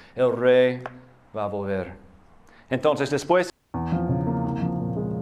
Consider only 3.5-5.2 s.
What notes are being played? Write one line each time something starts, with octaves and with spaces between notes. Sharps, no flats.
E2
F3
C#3
A#3
C2
F3
A#2
G#3